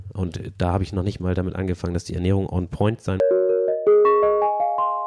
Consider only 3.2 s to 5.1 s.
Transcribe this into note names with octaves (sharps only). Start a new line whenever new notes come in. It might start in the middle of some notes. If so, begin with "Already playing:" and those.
Already playing: A#4 C#5
F#4
A#4
D#5
G#4
C#6
D#5
G#5
F5
C6